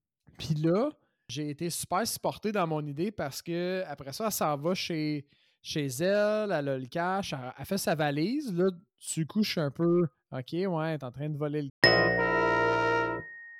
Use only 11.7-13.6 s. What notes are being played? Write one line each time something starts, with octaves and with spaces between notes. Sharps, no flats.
A#1 E3 F4 D#5 E5 F#5 A#6
E4 A#4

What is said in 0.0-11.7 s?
Puis là, j'ai été super supporté dans mon idée parce que après ça, elle s'en va chez, chez elle, elle a le cash, elle, fait sa valise. Là, du coup, je suis un peu OK, ouais, elle est en train de voler le